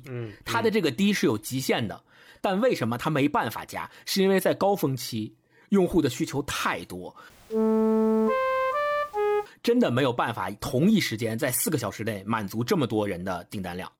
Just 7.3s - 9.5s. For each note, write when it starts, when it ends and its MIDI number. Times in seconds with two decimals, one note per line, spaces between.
7.53 8.27 57
8.28 8.70 72
8.73 9.02 74
9.15 9.39 68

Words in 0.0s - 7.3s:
嗯，它的这个低是有极限的，但为什么它没办法加？是因为在高峰期。用户的需求太多，